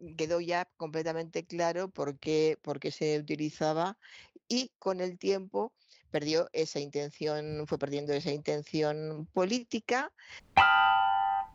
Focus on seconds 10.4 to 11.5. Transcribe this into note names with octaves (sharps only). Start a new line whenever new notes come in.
G5 A5 B5 D#6 F6